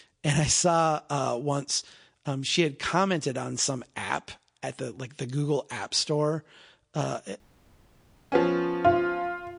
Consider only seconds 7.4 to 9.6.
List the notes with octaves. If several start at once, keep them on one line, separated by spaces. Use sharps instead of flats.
F3 B3 C#4
F4